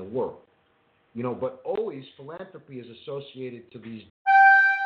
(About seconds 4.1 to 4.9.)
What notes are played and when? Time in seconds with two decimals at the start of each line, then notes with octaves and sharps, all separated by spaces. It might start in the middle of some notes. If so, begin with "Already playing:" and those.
4.28 G5